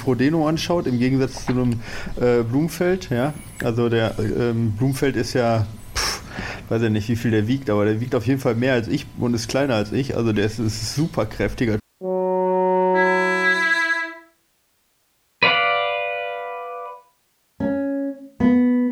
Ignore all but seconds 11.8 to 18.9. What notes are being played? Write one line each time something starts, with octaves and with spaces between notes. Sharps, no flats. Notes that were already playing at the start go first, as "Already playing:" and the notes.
F#3
E4
B4 D5 F5 F#5
C#4
B3